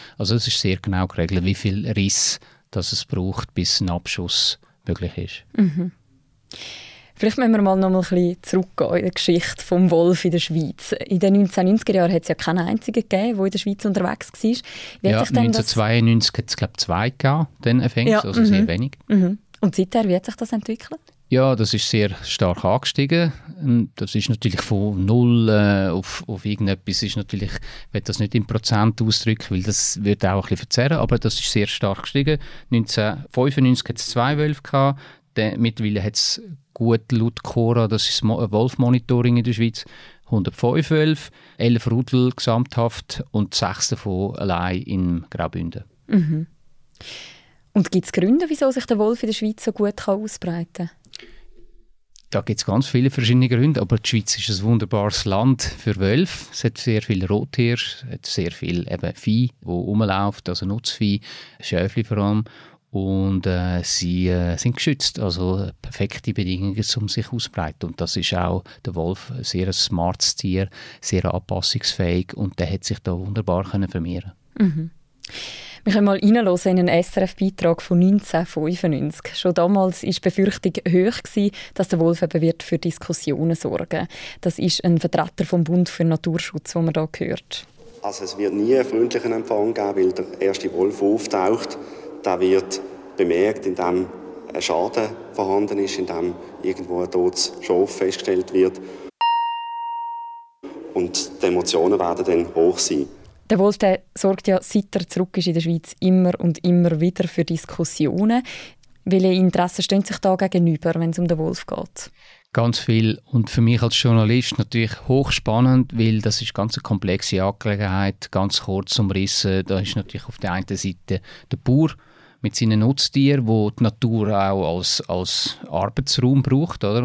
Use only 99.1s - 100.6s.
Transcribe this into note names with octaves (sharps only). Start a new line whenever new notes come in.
A#5